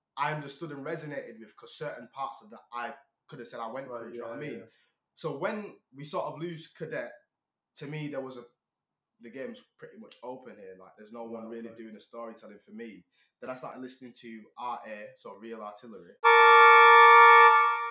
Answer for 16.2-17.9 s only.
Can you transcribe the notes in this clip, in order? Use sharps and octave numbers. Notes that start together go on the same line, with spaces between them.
A#4 A5 C#6 D6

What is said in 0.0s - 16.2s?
I understood and resonated with because certain parts of that I could have said I went Right, through. Do you know what I mean? yeah. So when we sort of lose Cadet, to me there was a the game's pretty much open here. Like there's no one Right, really okay. doing the storytelling for me. Then I started listening to Art Air, so Real Artillery.